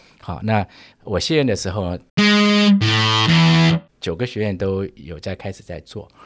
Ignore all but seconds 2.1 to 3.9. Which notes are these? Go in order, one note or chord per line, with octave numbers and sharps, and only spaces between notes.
G#3
A2
E2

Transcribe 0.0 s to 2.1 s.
好，那我卸任的时候。